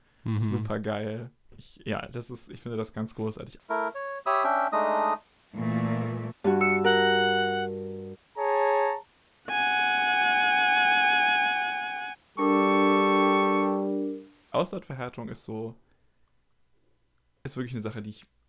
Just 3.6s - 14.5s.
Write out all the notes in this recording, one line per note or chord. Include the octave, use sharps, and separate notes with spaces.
A3 E4 A#4
C#5
G4 C#5 E5 B5 D#6 E6
C#4 D4 E5 G5
G#3 A3 D4 D#4 D#5 D#6
A#2 E3 A3
G2 F#4
E6 C#7
A#4 F#5
G#4 C#5 A5 A#5
F#5 G#5
G3 D4 G4 A4 A#4 C#6